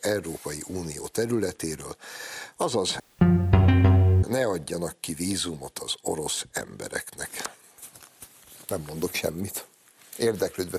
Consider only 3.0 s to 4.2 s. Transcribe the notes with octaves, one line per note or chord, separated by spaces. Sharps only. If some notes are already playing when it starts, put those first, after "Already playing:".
F#2 F3
F#2
C4
F#2